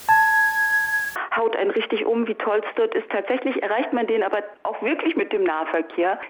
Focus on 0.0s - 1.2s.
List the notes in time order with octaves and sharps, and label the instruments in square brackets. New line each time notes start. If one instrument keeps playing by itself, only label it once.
[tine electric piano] A5 [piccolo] G#6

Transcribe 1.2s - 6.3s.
haut einen richtig um, wie toll es dort ist. Tatsächlich erreicht man den aber auch wirklich mit dem Nahverkehr,